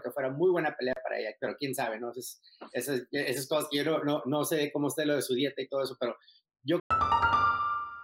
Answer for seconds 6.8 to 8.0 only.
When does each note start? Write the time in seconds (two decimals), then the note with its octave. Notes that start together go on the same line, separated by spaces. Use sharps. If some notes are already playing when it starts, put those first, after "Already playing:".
6.90 E6
7.01 D6
7.12 A#5
7.22 F6
7.33 D6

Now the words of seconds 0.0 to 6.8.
que fuera muy buena pelea para ella, pero quién sabe, ¿no? Esas, cosas que yo no, sé cómo esté lo de su dieta y todo eso, pero yo